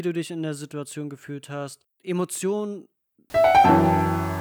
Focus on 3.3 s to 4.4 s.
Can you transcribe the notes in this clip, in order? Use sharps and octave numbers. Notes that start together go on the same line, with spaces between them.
E5
F#5
G5
F#2 E3 A5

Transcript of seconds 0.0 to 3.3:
du dich in der Situation gefühlt hast. Emotionen